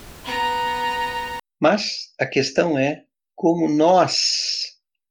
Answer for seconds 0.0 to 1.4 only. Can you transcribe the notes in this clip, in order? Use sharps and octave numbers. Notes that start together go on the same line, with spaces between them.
B3 A#5